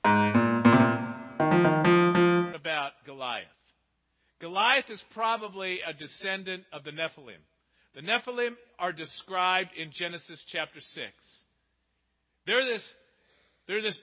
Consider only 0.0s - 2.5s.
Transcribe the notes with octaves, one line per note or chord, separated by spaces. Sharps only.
G#2
A#2
A#2
C3
A#2
D#3
F3
D#3
F3
F3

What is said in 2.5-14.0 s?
about Goliath. Goliath is probably a descendant of the Nephilim. The Nephilim are described in Genesis chapter 6. They're this, they're this